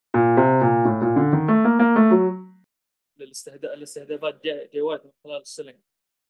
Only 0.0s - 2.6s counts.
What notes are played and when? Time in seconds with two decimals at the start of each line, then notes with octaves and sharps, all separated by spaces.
0.14 A#2
0.37 C3
0.61 A#2
0.85 A2
1.01 A#2
1.16 D3
1.33 D#3
1.48 A3
1.64 A#3
1.79 A#3
1.96 A3
2.11 F#3